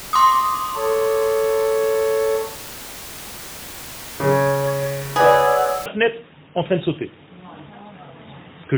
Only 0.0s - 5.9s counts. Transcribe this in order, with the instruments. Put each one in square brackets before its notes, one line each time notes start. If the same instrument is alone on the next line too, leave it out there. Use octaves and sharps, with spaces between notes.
[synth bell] C6 D6 D#6
[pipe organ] A4 C#5
[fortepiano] C#3 [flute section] C#5
[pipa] G#4 [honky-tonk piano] B4 D5 [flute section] C#5 F#5 E6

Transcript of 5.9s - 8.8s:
fenêtre en train de sauter. Que